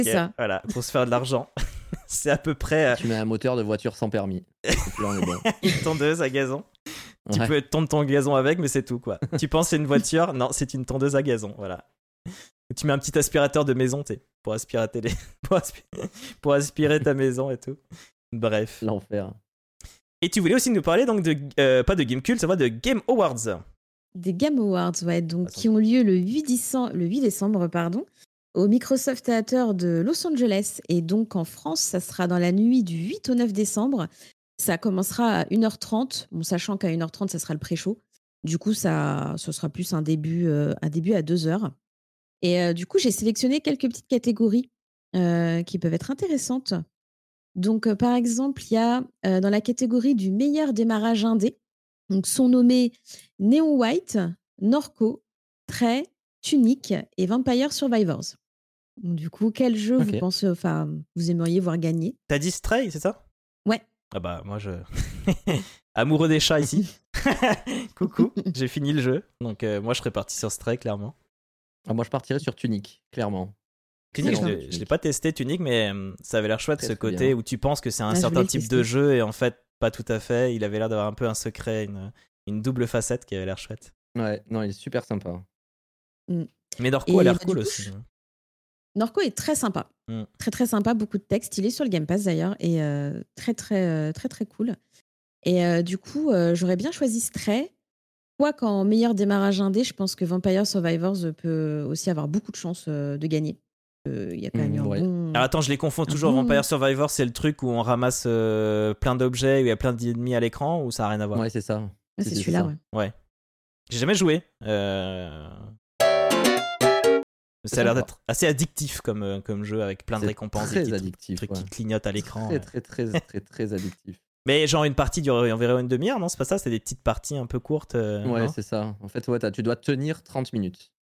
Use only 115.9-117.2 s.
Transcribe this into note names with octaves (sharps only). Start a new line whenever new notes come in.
D#2 C#5 D5 E5 G5
D3 F3 A3 C#4 E4 F4
B3 F#4 D5 F5 F#5
F5
G4 D5 E5 F#5 G#5
C#4 A#4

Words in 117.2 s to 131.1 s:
Ça a l'air d'être assez addictif comme, euh, comme jeu avec plein de récompenses très et addictif, trucs qui clignotent à l'écran. Très, très, très, très, très, addictif. Mais genre une partie dure environ une demi-heure, non C'est pas ça C'est des petites parties un peu courtes euh, Ouais, c'est ça. En fait, ouais, tu dois tenir 30 minutes.